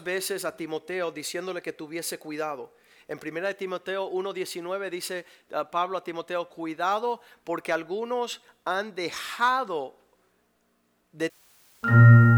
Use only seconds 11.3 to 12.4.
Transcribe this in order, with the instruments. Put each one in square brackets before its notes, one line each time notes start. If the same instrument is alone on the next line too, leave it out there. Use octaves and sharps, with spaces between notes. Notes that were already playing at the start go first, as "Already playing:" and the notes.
[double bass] A#2 [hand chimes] F6 A#6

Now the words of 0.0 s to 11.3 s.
veces a Timoteo diciéndole que tuviese cuidado. En 1 Timoteo 1.19 dice Pablo a Timoteo, cuidado porque algunos han dejado de